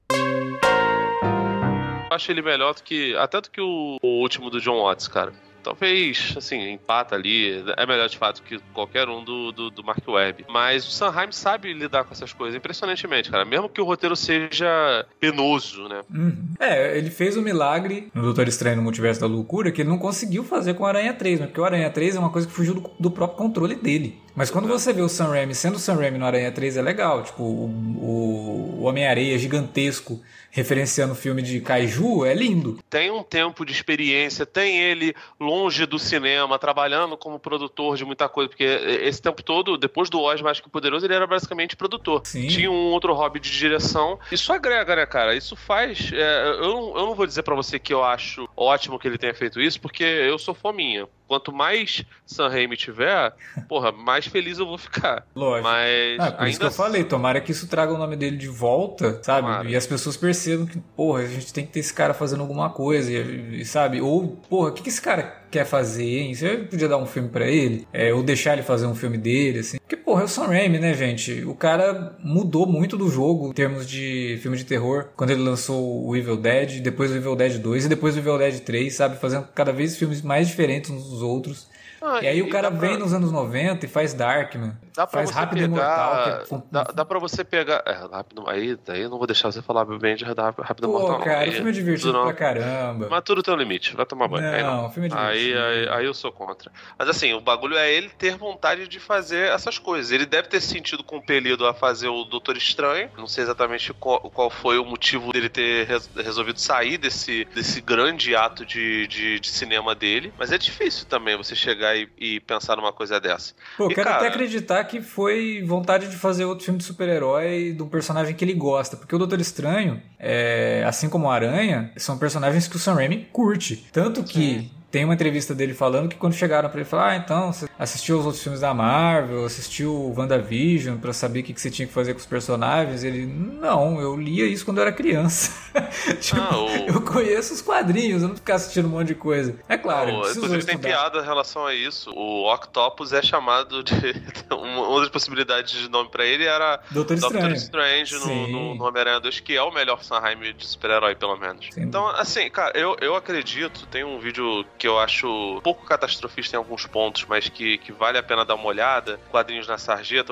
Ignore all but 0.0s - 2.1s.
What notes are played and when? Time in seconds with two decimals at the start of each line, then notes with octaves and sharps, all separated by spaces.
0.10 C3 C5 C#5
0.63 A1 A#4 C5 C#5 F#5
1.22 A1 G3 F4
1.62 C2 G2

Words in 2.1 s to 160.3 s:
eu acho ele melhor do que. Até do que o, o último do John Watts, cara talvez, assim, empata ali. É melhor de fato que qualquer um do, do, do Mark Webb. Mas o Sanheim sabe lidar com essas coisas impressionantemente, cara. Mesmo que o roteiro seja penoso, né? Uhum. É, ele fez o um milagre no Doutor Estranho no Multiverso da Loucura que ele não conseguiu fazer com o Aranha 3, né? Porque o Aranha 3 é uma coisa que fugiu do, do próprio controle dele. Mas quando você vê o Sam Raimi sendo o Sam Raimi no Aranha 3 é legal. Tipo, o, o, o Homem-Areia gigantesco referenciando o filme de Kaiju é lindo. Tem um tempo de experiência, tem ele longe do cinema, trabalhando como produtor de muita coisa, porque esse tempo todo, depois do Oz Mais Que Poderoso, ele era basicamente produtor. Sim. Tinha um outro hobby de direção. Isso agrega, né, cara? Isso faz. É, eu, não, eu não vou dizer para você que eu acho ótimo que ele tenha feito isso, porque eu sou fominha quanto mais San Raimi tiver, porra, mais feliz eu vou ficar. Lógico. Mas ah, por ainda isso que eu falei, tomara que isso traga o nome dele de volta, sabe? Tomara. E as pessoas percebam que, porra, a gente tem que ter esse cara fazendo alguma coisa, e, e sabe? Ou, porra, o que, que esse cara quer fazer, hein? Você podia dar um filme para ele? É, ou deixar ele fazer um filme dele, assim? Porque, porra, é o Sam Raimi, né, gente? O cara mudou muito do jogo em termos de filme de terror, quando ele lançou o Evil Dead, depois o Evil Dead 2 e depois o Evil Dead 3, sabe? Fazendo cada vez filmes mais diferentes uns dos outros. Ah, e aí e o cara vem pra... nos anos 90 e faz Darkman. Dá pra faz você Rápido pegar... Mortal. É... Dá, dá pra você pegar. É, rápido, aí, aí eu não vou deixar você falar bem de Rápido Pô, Mortal. cara, o filme é divertido pra caramba. Mas tudo tem um limite, vai tomar banho. Não, aí não. o filme é divertido. Aí, aí, aí, eu sou contra. Mas assim, o bagulho é ele ter vontade de fazer essas coisas. Ele deve ter se sentido compelido a fazer o Doutor Estranho. Não sei exatamente qual, qual foi o motivo dele ter resolvido sair desse, desse grande ato de, de, de cinema dele. Mas é difícil também você chegar e, e pensar numa coisa dessa. Pô, eu quero cara... até acreditar que foi vontade de fazer outro filme de super-herói de um personagem que ele gosta. Porque o Doutor Estranho, é, assim como o Aranha, são personagens que o Sam Raimi curte. Tanto que Sim. Tem uma entrevista dele falando que quando chegaram para ele falar, ah, então, você assistiu aos outros filmes da Marvel, assistiu WandaVision para saber o que, que você tinha que fazer com os personagens? Ele, não, eu lia isso quando eu era criança. tipo, ah, o... Eu conheço os quadrinhos, eu não ficar assistindo um monte de coisa. É claro. Não, inclusive tem piada em relação a isso. O Octopus é chamado de. uma das possibilidades de nome para ele era Doutor Estranho, Doctor Strange no, no, no Homem-Aranha 2, que é o melhor Sanheim de super-herói, pelo menos. Sim. Então, assim, cara, eu, eu acredito, tem um vídeo que que eu acho pouco catastrofista em alguns pontos, mas que, que vale a pena dar uma olhada, Quadrinhos na Sarjeta,